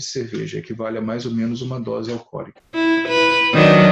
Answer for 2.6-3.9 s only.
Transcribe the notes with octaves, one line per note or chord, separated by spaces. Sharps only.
E4
B4
D#3 F#3 D4